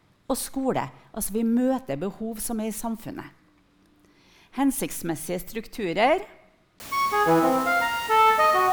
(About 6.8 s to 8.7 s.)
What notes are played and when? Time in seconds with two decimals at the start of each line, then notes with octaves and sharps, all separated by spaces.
6.92 C#6
7.12 G#4
7.26 E3
7.43 C4
7.66 F5
7.81 A#5
8.09 A4
8.39 D#5
8.54 F#4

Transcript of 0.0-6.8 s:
og skole. Altså vi møter behov som er i samfunnet. Hensiktsmessige strukturer